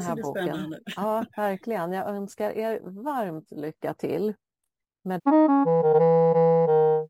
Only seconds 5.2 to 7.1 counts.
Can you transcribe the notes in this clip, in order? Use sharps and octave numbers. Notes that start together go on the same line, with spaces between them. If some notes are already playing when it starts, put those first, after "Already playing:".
C#4
D#4
C#4
E3
D#3
D#3
E3
E3
D#3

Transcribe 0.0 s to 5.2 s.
här boken. spännande. Ja, verkligen. Jag önskar er varmt lycka till med